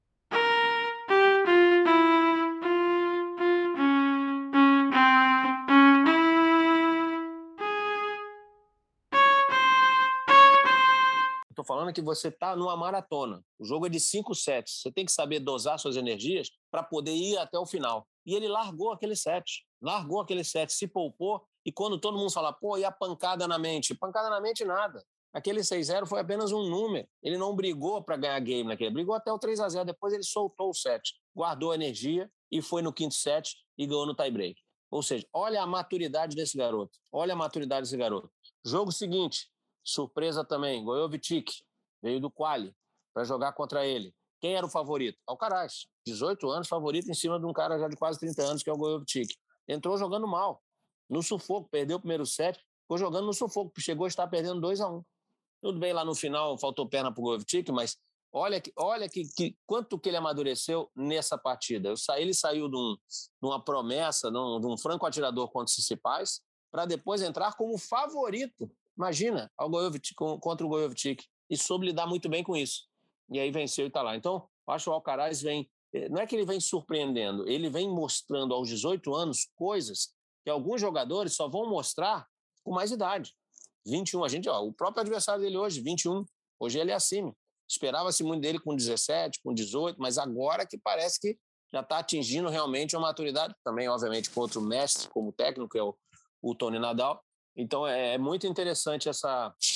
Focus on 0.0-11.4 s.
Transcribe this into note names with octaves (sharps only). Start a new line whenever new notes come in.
A#4
G4
F4
E4
F4
F4
C#4
C#4
C4
C#4
E4
G#4
C#5
C5
C#5
C5